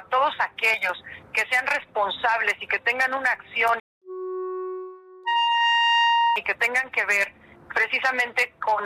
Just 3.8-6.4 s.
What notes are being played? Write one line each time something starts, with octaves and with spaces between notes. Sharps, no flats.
F#4
A#5